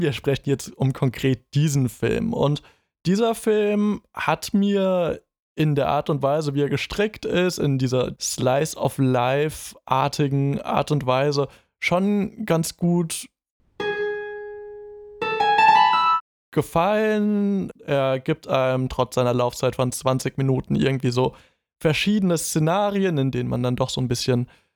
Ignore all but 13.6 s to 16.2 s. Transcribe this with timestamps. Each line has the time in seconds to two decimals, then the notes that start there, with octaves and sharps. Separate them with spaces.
13.80 G#4
15.22 A4
15.40 G#5
15.58 A5
15.68 A5
15.75 B5
15.93 E6